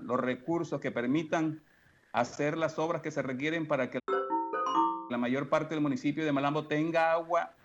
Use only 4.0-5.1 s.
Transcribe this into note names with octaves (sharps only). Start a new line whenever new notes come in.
G4 C5 E6
E4
A4 C5
C6
E4 D6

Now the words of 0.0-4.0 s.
los recursos que permitan hacer las obras que se requieren para que